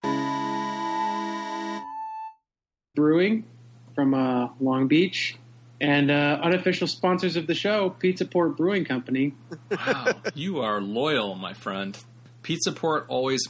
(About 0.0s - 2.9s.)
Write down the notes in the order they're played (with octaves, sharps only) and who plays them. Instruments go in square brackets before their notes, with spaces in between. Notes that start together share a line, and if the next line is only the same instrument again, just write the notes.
[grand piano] C#3 [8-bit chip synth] G#3 E4 A#6 [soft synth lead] A5 [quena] B5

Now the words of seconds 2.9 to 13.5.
Brewing from uh, Long Beach and uh, unofficial sponsors of the show, Pizza Port Brewing Company. Wow, you are loyal, my friend. Pizza Port always